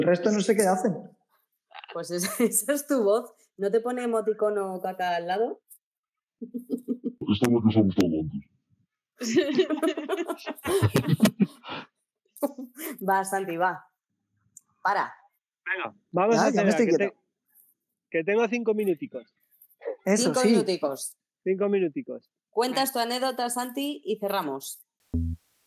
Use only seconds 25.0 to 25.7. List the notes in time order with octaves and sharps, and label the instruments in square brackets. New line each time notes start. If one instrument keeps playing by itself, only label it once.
[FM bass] E2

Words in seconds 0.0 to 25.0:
resto no sé qué hacen. pues es- esa es tu voz. ¿No te pone emoticono caca al lado? Esta es la que os ha gustado antes. Va, Santi, va. Para. Venga, vamos Ya, a ya hacer que, quieto. te- que tengo cinco minuticos. Eso Cinco sí. minuticos. Cinco minuticos. Cuentas tu anécdota, Santi, y cerramos.